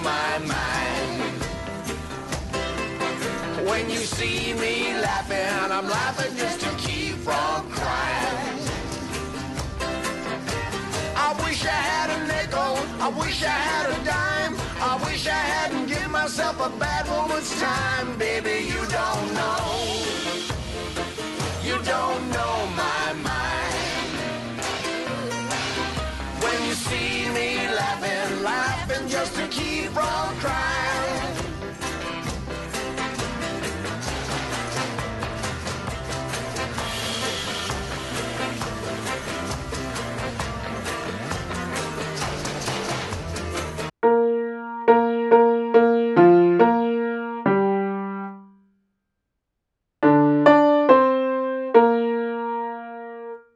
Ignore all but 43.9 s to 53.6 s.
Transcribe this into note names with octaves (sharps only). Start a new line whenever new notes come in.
A#3 A#4
A#3 A#4
A#3 A#4
A#3
F3 F4
A#3 A#4
G3 G4
D3 D4
D4 D5
C4 C5
A#3 A#4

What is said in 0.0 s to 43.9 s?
my mind. When you see me laughing, I'm laughing just to keep from crying. I wish I had a nickel. I wish I had a dime. I wish I hadn't myself a bad woman's time. Baby, you don't know. You don't know my mind. When you see me laughing, laughing just to keep from crying.